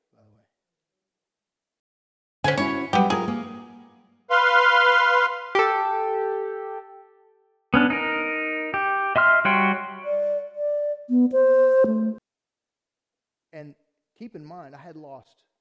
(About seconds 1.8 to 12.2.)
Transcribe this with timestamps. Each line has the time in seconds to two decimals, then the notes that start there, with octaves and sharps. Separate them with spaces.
2.44 D3 C#4 C5 G#5
2.57 C#4 E4 F#4 C#5
2.93 F#3 G3 B3 G4
3.10 F4 G#4 A#4
3.28 A#3
4.30 B4 F5 C6
5.55 G4 A4
7.74 B3 C#4 D4
7.90 D#4 A#4
8.74 G4
9.16 D#5 E5 C6 F6
9.45 G3 F#4 C#5 G5 C6
10.05 D5
10.56 D5
11.10 B3
11.32 C5
11.86 A3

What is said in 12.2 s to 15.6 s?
And keep in mind, I had lost